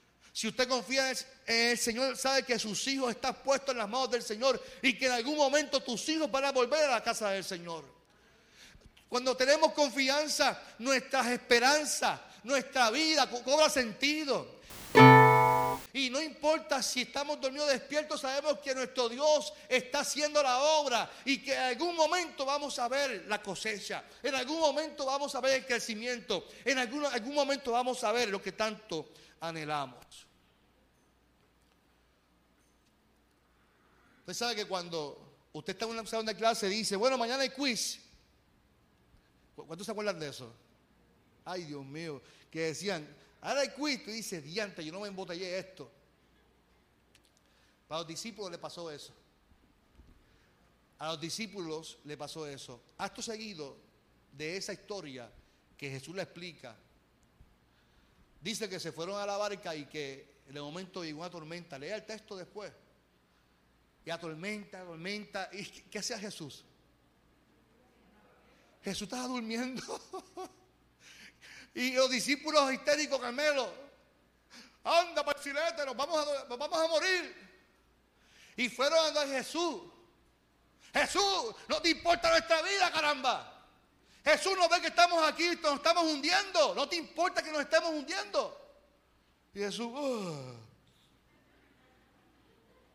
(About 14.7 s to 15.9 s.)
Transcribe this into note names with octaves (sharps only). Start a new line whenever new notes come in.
C3 A4 B4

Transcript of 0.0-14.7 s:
Si usted confía en el, Señor, sabe que sus hijos están puestos en las manos del Señor y que en algún momento tus hijos van a volver a la casa del Señor. Cuando tenemos confianza, nuestras esperanzas, nuestra vida cobra sentido.